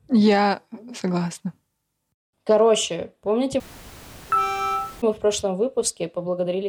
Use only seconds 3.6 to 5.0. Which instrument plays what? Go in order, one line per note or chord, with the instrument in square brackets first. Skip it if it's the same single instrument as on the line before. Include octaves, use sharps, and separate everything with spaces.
[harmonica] G4 [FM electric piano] E6